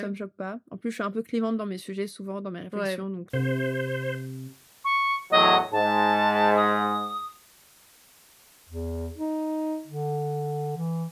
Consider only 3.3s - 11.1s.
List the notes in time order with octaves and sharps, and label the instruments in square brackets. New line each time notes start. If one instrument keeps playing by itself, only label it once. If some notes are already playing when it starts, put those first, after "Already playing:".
[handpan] C3 [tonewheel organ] C5
[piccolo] C#6
[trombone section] E2 A2 F#3 [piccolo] D#5
[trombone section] G#2 [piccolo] A5
[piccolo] D#6
[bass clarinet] E2
D#4
D3
E3